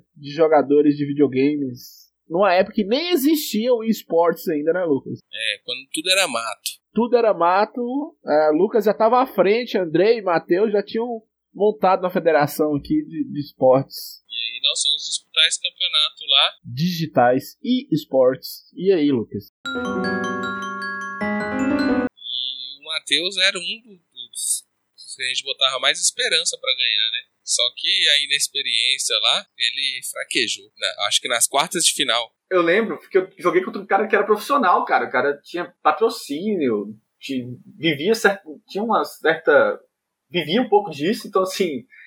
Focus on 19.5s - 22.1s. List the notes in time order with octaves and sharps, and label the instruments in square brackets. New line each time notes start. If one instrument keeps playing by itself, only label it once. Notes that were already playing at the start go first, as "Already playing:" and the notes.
[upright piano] C4 [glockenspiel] F6
[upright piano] B3
[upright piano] G3 [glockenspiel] C#6
[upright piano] F#3
[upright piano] G3 [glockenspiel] G#6
[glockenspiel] C#6
F6
C#6
G#6
C#6
[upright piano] G#3 [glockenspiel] B6
[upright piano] G#3 [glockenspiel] F#6
[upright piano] C4
[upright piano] C#4 [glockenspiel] E7
[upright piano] D4
[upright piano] C4 [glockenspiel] F#6
[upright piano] B3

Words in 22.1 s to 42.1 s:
E o Matheus era um dos que a gente botava mais esperança para ganhar, né? Só que aí na experiência lá, ele fraquejou. Né? Acho que nas quartas de final. Eu lembro, porque eu joguei contra um cara que era profissional, cara. O cara tinha patrocínio, vivia certo, tinha uma certa. vivia um pouco disso, então assim,